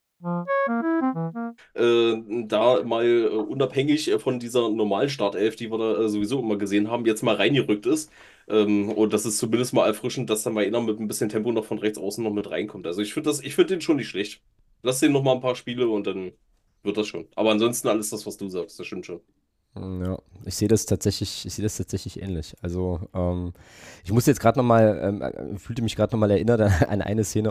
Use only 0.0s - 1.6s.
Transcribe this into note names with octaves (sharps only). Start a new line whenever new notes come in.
F3
C#5
A#3
E4
C4
E3
A#3